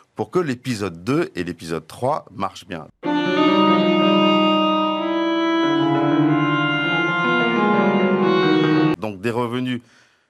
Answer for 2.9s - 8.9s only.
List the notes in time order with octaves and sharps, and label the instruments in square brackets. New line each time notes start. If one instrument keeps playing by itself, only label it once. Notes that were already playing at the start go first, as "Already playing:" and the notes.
[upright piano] F3 [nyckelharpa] D4
[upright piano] F#3
[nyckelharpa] D#4
[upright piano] G3
[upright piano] F3 [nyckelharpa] D#4
[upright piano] G3
[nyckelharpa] E4
[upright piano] D3
C#3
D3
D#3
[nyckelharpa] F4
[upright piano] F3
E3
F3
B3
A#3
G#3
G3
F#3
F#3
[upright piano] E3 [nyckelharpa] F#4
[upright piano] D#3
D#3
F3